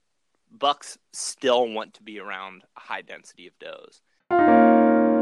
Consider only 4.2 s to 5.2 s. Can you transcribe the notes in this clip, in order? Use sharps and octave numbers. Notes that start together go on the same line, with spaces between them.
F4
D#4
A#3 C#4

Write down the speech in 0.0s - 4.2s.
bucks still want to be around a high density of does.